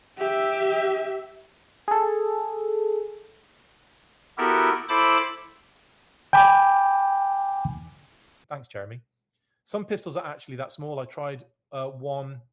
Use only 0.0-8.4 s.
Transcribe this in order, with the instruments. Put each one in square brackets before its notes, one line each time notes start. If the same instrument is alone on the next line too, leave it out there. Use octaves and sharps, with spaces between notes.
[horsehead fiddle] G4 E5
[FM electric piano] G#4 A4
[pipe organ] B3 E4 F#4 G4 A4 A#4
E4 A4 C5 B5 D6 E6
[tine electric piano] G5 G#5 B5 D6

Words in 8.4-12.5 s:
Thanks, Jeremy. Some pistols are actually that small. I tried uh, one.